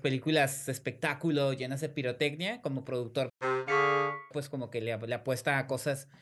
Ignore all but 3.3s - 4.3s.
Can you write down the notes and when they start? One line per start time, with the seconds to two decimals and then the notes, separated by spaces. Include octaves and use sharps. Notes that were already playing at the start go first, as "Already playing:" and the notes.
3.42 C3
3.68 D3 G#4 F5 C#6 B6 C#7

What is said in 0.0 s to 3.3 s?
películas espectáculo llenas de pirotecnia, como productor